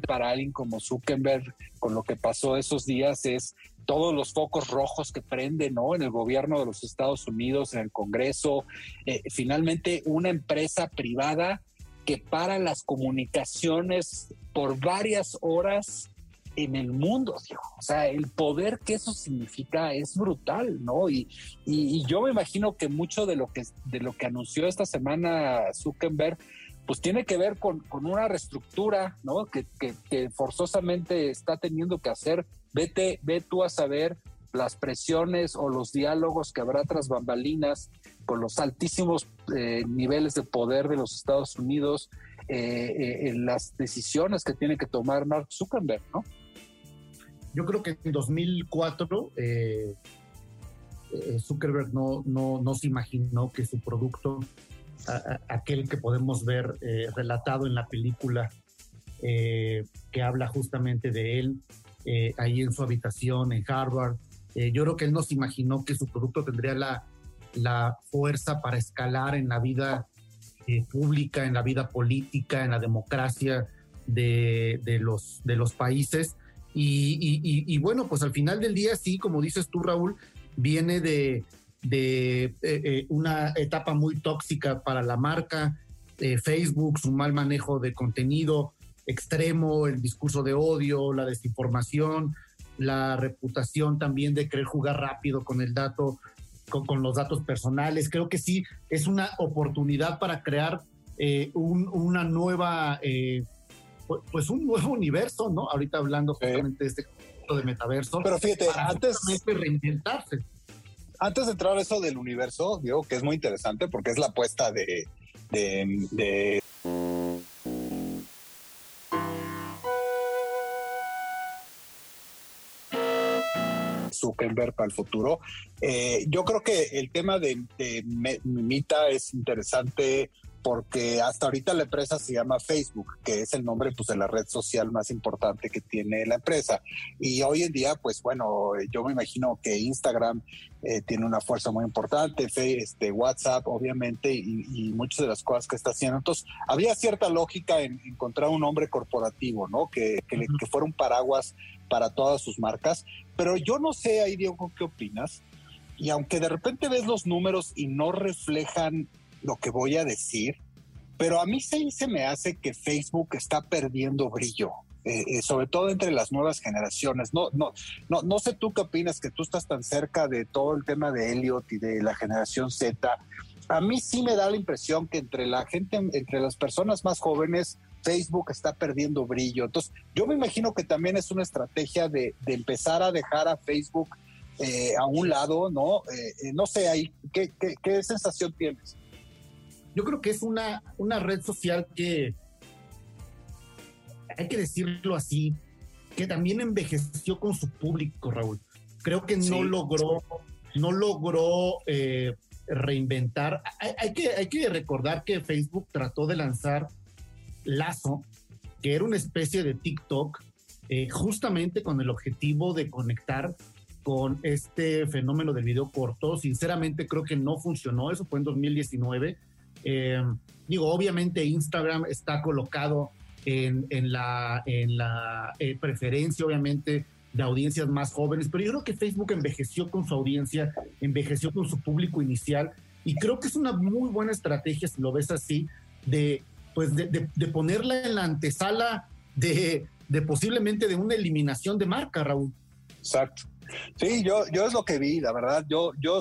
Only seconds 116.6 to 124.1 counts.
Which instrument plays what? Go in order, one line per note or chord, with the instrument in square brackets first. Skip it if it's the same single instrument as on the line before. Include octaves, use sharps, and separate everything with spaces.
[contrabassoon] F2
B1
F1
[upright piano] G2 E3 C6
[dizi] B4 [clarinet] F#5 [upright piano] B5
[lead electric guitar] C4 A#4 [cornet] E5
[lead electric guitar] F2 A#2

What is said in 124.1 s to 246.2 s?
Zuckerberg para el futuro. Eh, yo creo que el tema de, de Mita es interesante porque hasta ahorita la empresa se llama Facebook, que es el nombre pues, de la red social más importante que tiene la empresa. Y hoy en día, pues bueno, yo me imagino que Instagram eh, tiene una fuerza muy importante, este, WhatsApp, obviamente, y, muchas de las cosas que está haciendo. Entonces, había cierta lógica en encontrar un nombre corporativo, ¿no? Que, que, que fuera un paraguas para todas sus marcas. Pero yo no sé ahí, Diego, ¿qué opinas? Y aunque de repente ves los números y no reflejan lo que voy a decir, pero a mí se, se me hace que Facebook está perdiendo brillo. Eh, eh, sobre todo entre las nuevas generaciones. No, no, no, no sé tú qué opinas, que tú estás tan cerca de todo el tema de Elliot y de la generación Z. A mí sí me da la impresión que entre la gente, entre las personas más jóvenes, Facebook está perdiendo brillo. Entonces, yo me imagino que también es una estrategia de, empezar a dejar a Facebook eh, a un lado, ¿no? no sé, ahí, ¿qué, qué, qué sensación tienes? Yo creo que es una, una red social que, hay que decirlo así, que también envejeció con su público, Raúl. Creo que no logró, no logró eh, reinventar. Hay, que, hay que recordar que Facebook trató de lanzar Lazo, que era una especie de TikTok, eh, justamente con el objetivo de conectar con este fenómeno del video corto. Sinceramente creo que no funcionó, eso fue en 2019 eh, digo, obviamente Instagram está colocado en, la, en la eh, preferencia, obviamente, de audiencias más jóvenes, pero yo creo que Facebook envejeció con su audiencia, envejeció con su público inicial, y creo que es una muy buena estrategia, si lo ves así, de, pues de, ponerla en la antesala de, de posiblemente de una eliminación de marca, Raúl. Exacto. Sí, yo, yo es lo que vi, la verdad. Yo, yo